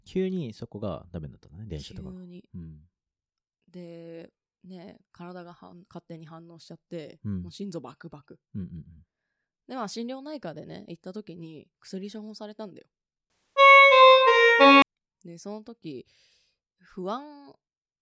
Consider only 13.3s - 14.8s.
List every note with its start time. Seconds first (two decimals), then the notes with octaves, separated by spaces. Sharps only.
13.58 C#5
13.91 C5
14.27 A#4
14.60 C#4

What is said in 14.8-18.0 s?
で、その時、不安、